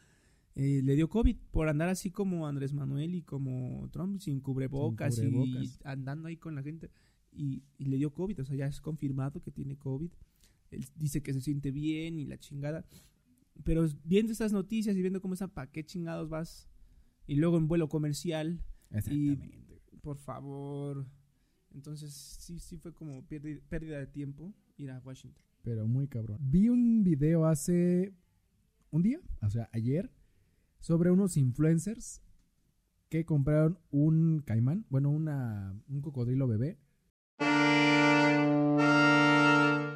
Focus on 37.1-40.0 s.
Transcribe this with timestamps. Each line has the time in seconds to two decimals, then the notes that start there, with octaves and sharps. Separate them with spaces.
37.41 D3 A#3 D4
38.79 A#3 A4 A#4